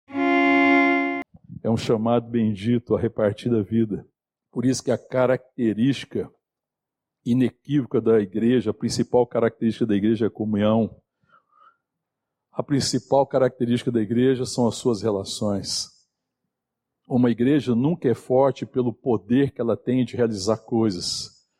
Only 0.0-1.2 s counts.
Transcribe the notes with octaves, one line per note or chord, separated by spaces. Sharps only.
C#4 F4